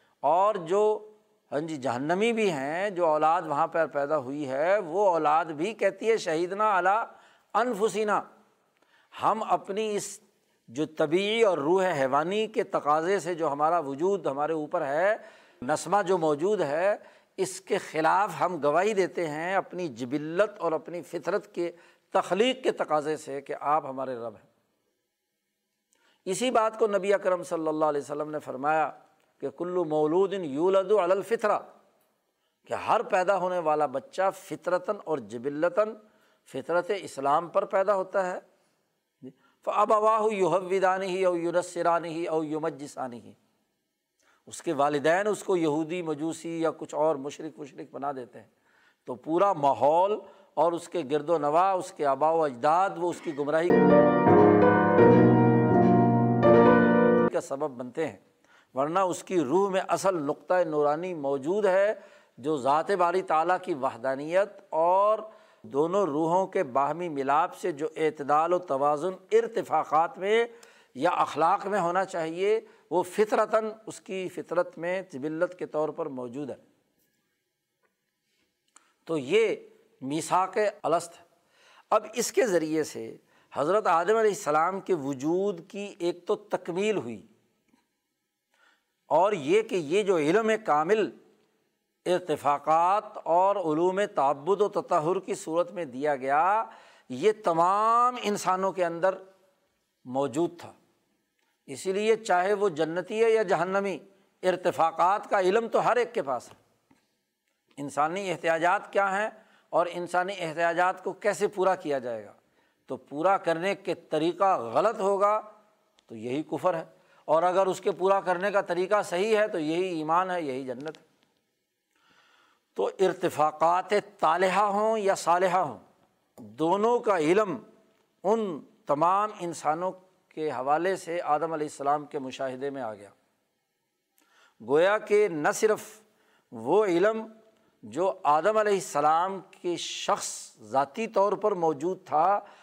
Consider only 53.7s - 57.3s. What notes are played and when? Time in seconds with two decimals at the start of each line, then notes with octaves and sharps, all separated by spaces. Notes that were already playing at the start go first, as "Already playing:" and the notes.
Already playing: D3 F#3 B3 D4 F4 A#4
53.90 D5
54.26 G#2 F3 G#3
54.62 B4
54.98 B2 F#3 A#3 D#4 A#4
55.70 B2 F#3 A#3 D4 F4
56.42 F2 F3 A#3 D4 D5
56.54 A#4
56.66 B4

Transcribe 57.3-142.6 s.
کا سبب بنتے ہیں۔ ورنہ اس کی روح میں اصل نقطۂ نورانی موجود ہے۔ جو ذات باری تعالیٰ کی وحدانیت اور دونوں روحوں کے باہمی ملاپ سے جو اعتدال و توازن ارتفاقات میں یا اخلاق میں ہونا چاہیے، وہ فطرتاً اس کی فطرت میں طبلت کے طور پر موجود ہے۔ تو یہ میساک الست اب اس کے ذریعے سے حضرت عادم علیہ السلام کے وجود کی ایک تو تکمیل ہوئی اور یہ کہ یہ جو علم کامل ارتفاقات اور علوم تعبد و تطہر کی صورت میں دیا گیا، یہ تمام انسانوں کے اندر موجود تھا۔ اسی لیے چاہے وہ جنتی ہے یا جہنمی ارتفاقات کا علم تو ہر ایک کے پاس ہے۔ انسانی احتیاجات کیا ہیں اور انسانی احتیاجات کو کیسے پورا کیا جائے گا؟ تو پورا کرنے کے طریقہ غلط ہوگا تو یہی کفر ہے۔ اور اگر اس کے پورا کرنے کا طریقہ صحیح ہے تو یہی ایمان ہے، یہی جنت ہے۔ تو ارتفاقات طالحہ ہوں یا صالحہ ہوں، دونوں کا علم ان تمام انسانوں کے حوالے سے آدم علیہ السلام کے مشاہدے میں آ گیا۔ گویا کہ نہ صرف وہ علم جو آدم علیہ السلام کے شخص ذاتی طور پر موجود تھا،